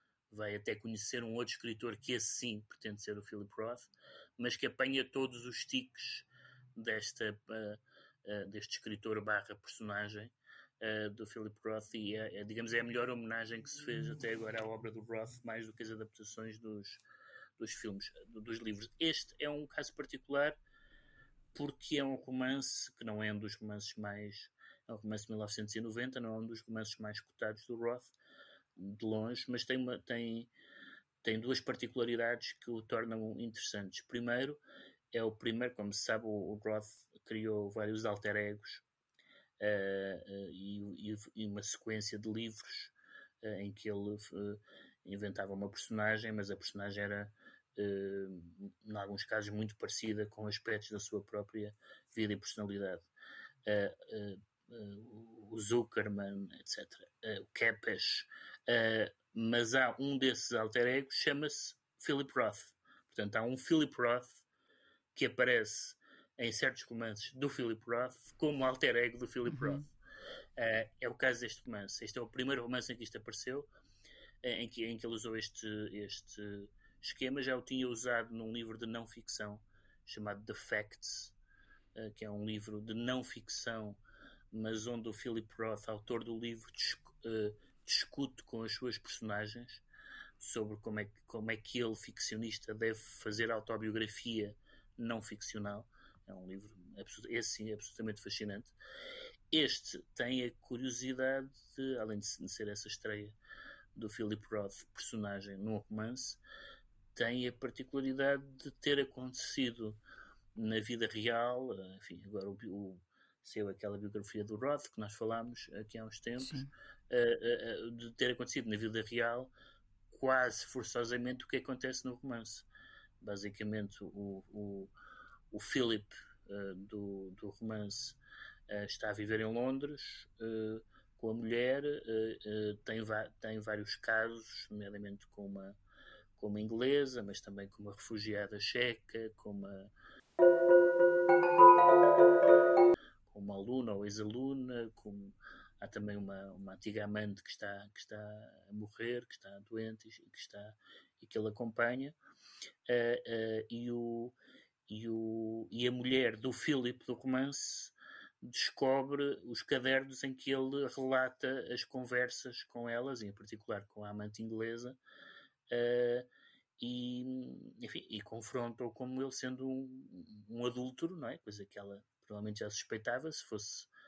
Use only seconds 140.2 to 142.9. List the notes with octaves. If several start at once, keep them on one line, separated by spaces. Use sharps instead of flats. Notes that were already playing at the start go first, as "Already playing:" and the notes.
F4 C5 E5
F4 C5
F4 C5
F4 C5 G5
A5
F4 A4 C5 B5
A5
F5
F4 A4 C5 E5
D5
F4 A4 C5 E5
D5
F4 A4 C5 E5
F4 G5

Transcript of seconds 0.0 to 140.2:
vai até conhecer um outro escritor que esse sim pretende ser o Philip Roth, mas que apanha todos os tiques desta, uh, deste escritor barra personagem do Philip Roth e é, é, digamos é a melhor homenagem que se fez até agora à obra do Roth mais do que as adaptações dos, dos filmes, dos livros. Este é um caso particular porque é um romance que não é um dos romances mais. É um romance de 1990, não é um dos romances mais cotados do Roth, de longe, mas tem, uma, tem, tem duas particularidades que o tornam interessantes. Primeiro, é o primeiro, como se sabe, o, Roth criou vários alter egos uh, uh, e, e, uma sequência de livros uh, em que ele inventava uma personagem, mas a personagem era em alguns casos, muito parecida com aspectos da sua própria vida e personalidade. Uh, uh, o Zuckerman, etc. o Kepes. mas há um desses alter egos, chama-se Philip Roth. Portanto, há um Philip Roth que aparece em certos romances do Philip Roth como alter ego do Philip uhum. Roth. Uh, é o caso deste romance. Este é o primeiro romance em que isto apareceu, em que, em que ele usou este, este esquema já o tinha usado num livro de não ficção chamado The Facts, eh, que é um livro de não ficção, mas onde o Philip Roth, autor do livro, eh, discute com as suas personagens sobre como é, que, como é que ele, ficcionista, deve fazer autobiografia não ficcional. É um livro, esse sim, é absolutamente fascinante. Este tem a curiosidade, de, além de ser essa estreia do Philip Roth, personagem num romance, tem a particularidade de ter acontecido na vida real, eh, enfim, agora o, o saiu aquela biografia do Roth que nós falámos aqui há uns tempos, uh, uh, de ter acontecido na vida real quase forçosamente o que acontece no romance. Basicamente, o, o, o Philip uh, do, do romance está a viver em Londres com a mulher, tem, tem vários casos, nomeadamente com uma com uma inglesa, mas também com uma refugiada checa, com uma,